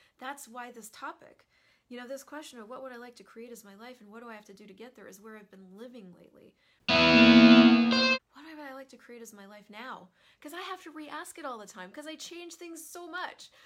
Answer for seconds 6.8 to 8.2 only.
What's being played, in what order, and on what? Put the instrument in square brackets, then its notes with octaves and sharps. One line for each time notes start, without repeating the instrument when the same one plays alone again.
[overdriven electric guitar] B3 E4
[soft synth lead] A#3
[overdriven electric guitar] C5